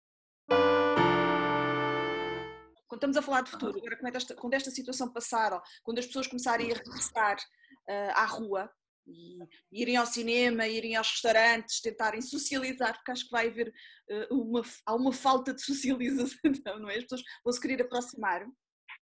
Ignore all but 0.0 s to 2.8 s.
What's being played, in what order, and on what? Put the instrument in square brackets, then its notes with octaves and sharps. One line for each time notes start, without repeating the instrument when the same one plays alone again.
[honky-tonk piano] F#2 F5 [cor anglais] D4 [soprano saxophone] B4
[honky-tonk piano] C2 F3 A#5 [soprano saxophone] A4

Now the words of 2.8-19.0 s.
Quando estamos a falar de futuro, agora quando esta, quando esta situação passar, quando as pessoas começarem a regressar uh, à rua, e irem ao cinema, irem aos restaurantes, tentarem socializar, porque acho que vai haver uh, uma, há uma falta de socialização, não é? As pessoas vão se querer aproximar.